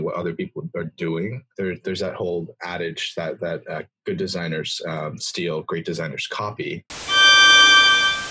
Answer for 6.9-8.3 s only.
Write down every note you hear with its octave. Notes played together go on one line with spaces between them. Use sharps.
D6 G6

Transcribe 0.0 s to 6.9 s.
what other people are doing. There, there's that whole adage that that uh, good designers um, steal, great designers copy.